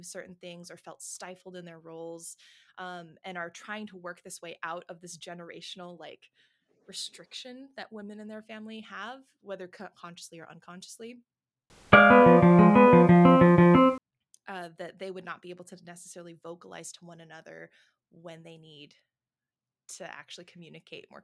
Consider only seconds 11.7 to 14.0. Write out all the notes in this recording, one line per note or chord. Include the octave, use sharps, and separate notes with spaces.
G#3 D5 F5
B3
F3
F3
G#3
B3
F3
F3
C4
F3
F3
C4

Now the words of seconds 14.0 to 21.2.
Uh, that they would not be able to necessarily vocalize to one another when they need to actually communicate more